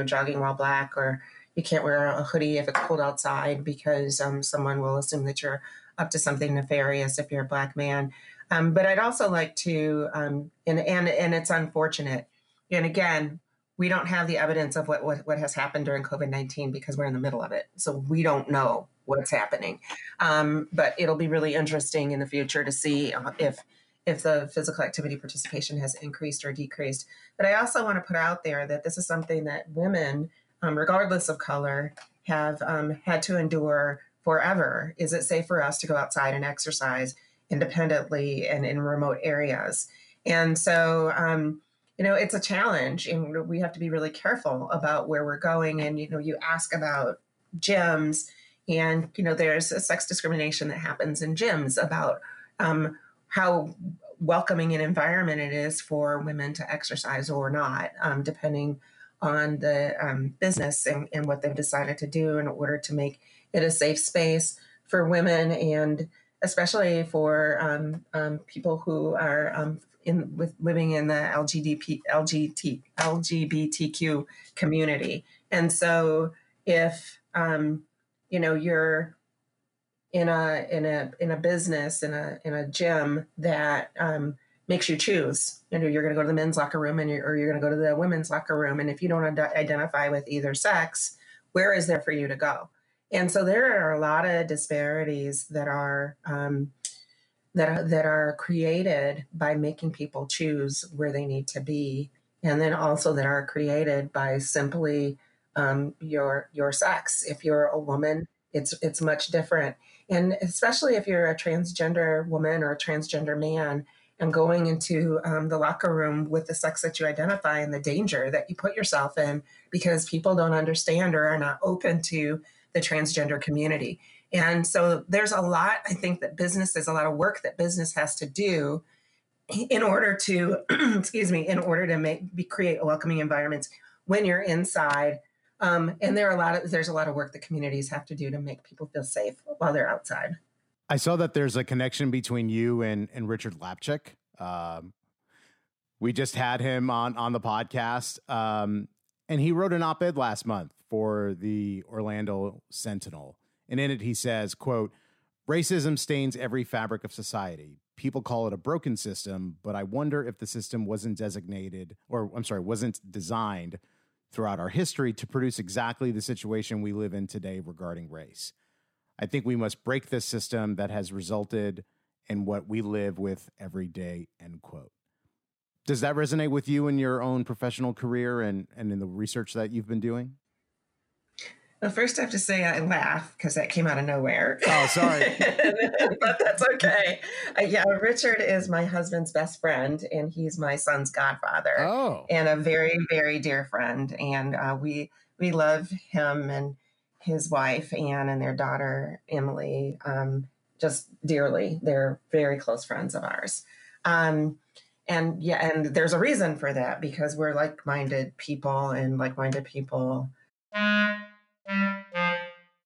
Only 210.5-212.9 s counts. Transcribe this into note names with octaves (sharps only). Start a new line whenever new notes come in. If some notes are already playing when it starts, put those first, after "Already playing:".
G#3
G3
F3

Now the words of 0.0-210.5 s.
jogging while black, or you can't wear a hoodie if it's cold outside because um, someone will assume that you're up to something nefarious if you're a Black man. Um, but I'd also like to, um, and, and, and it's unfortunate. And again, we don't have the evidence of what, what, what has happened during COVID 19 because we're in the middle of it. So we don't know what's happening. Um, but it'll be really interesting in the future to see uh, if if the physical activity participation has increased or decreased. But I also want to put out there that this is something that women, um, regardless of color, have um, had to endure forever. Is it safe for us to go outside and exercise independently and in remote areas? And so, um, you know, it's a challenge, and we have to be really careful about where we're going. And you know, you ask about gyms and, you know, there's a sex discrimination that happens in gyms about um, how welcoming an environment it is for women to exercise or not, um, depending on the um, business and, and, what they've decided to do in order to make it a safe space for women and especially for um, um people who are um, in with living in the LGBT, LGBT, LGBTQ community. And so if um, you know you're in a in a in a business in a in a gym that um, makes you choose. You know, you're going to go to the men's locker room, and you're, or you're going to go to the women's locker room. And if you don't ad- identify with either sex, where is there for you to go? And so there are a lot of disparities that are um, that are, that are created by making people choose where they need to be, and then also that are created by simply um, your your sex. If you're a woman, it's it's much different, and especially if you're a transgender woman or a transgender man, and going into um, the locker room with the sex that you identify and the danger that you put yourself in because people don't understand or are not open to the transgender community. And so there's a lot, I think, that business, there's a lot of work that business has to do in order to, excuse me, in order to make be, create welcoming environments when you're inside um, and there are a lot of there's a lot of work that communities have to do to make people feel safe while they're outside. I saw that there's a connection between you and and Richard Lapchick. Um, we just had him on on the podcast, um, and he wrote an op-ed last month for the Orlando Sentinel, and in it he says, "quote Racism stains every fabric of society. People call it a broken system, but I wonder if the system wasn't designated, or I'm sorry, wasn't designed." throughout our history to produce exactly the situation we live in today regarding race. I think we must break this system that has resulted in what we live with every day, end quote. Does that resonate with you in your own professional career and, and in the research that you've been doing? Well, first I have to say I laugh because that came out of nowhere. Oh, sorry. but that's okay. Uh, yeah, Richard is my husband's best friend, and he's my son's godfather. Oh, and a very, very dear friend. And uh, we we love him and his wife Anne and their daughter Emily um, just dearly. They're very close friends of ours. Um, and yeah, and there's a reason for that because we're like-minded people, and like-minded people